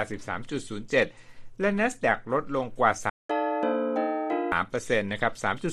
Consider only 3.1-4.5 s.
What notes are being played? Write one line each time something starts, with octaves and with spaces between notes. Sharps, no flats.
D#4 A4 D5 F5 A5
A#3 D4 A4 C5
D#4 A4 D#5 G5
D4 F4 A#4 F5